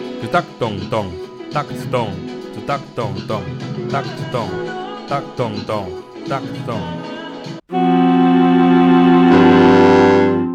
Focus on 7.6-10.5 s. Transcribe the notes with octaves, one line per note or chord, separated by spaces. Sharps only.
F3 C4 F#4
G2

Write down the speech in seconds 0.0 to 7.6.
就哒咚咚，哒咚，就哒咚咚，哒咚，哒咚咚，哒咚。